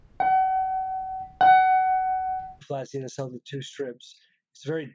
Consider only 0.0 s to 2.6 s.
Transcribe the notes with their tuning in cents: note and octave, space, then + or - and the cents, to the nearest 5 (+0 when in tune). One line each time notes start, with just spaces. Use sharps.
F#5 +35
F#5 +20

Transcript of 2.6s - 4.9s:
flats, you had to sell the two strips. It's very